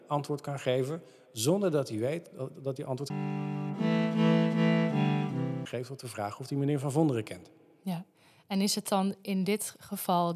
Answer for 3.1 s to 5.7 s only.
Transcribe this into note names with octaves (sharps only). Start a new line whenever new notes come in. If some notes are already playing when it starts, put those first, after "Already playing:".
Already playing: D3 G3
E3 A3
E3 A3
E3 A3
D3 G3
C3 E3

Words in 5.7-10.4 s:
geeft op de vraag of hij meneer Van Vonderen kent. Ja, en is het dan in dit geval